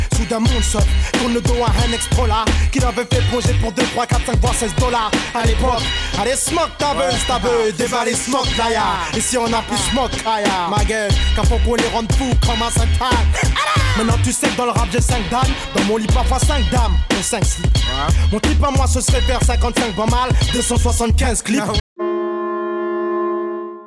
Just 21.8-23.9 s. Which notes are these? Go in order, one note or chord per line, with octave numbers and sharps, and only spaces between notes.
G#3 A3 F4